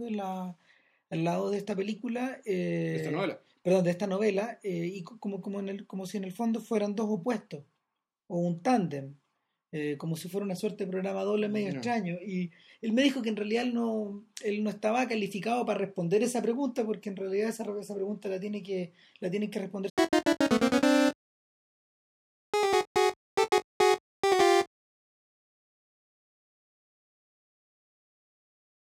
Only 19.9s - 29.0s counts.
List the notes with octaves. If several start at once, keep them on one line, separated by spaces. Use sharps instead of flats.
E4 F#4
D#4 F4
D4 E4
C#4 D#4
A3 B3
A#3 C4
B3 C#4
C4 D4
G#4
G4
F#4 G#4
F#4 G#4
G4 A4
F#4 G#4
F#4 G#4
G4
F#4
F4 G4